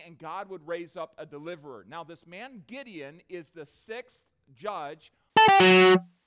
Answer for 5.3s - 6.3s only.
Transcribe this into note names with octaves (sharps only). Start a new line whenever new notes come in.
A4
G4
F#3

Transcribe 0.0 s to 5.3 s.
And God would raise up a deliverer. Now, this man Gideon is the sixth judge